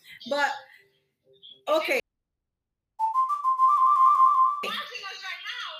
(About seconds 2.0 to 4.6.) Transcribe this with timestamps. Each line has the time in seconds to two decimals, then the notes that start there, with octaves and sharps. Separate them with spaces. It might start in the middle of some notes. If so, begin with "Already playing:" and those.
2.99 A5
3.14 C6
3.29 D6
3.44 C6
3.58 C6
3.68 D6
3.77 C6
3.86 D6
3.96 C6
4.06 D6
4.15 C6
4.26 D6
4.35 C6
4.45 D6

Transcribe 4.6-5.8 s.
She's watching us right now.